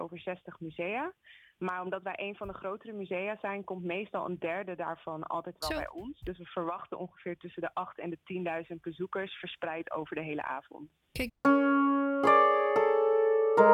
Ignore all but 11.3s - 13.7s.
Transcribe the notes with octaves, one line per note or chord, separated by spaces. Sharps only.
C#4
G#4 C#5 D5
A4
G#3 A#4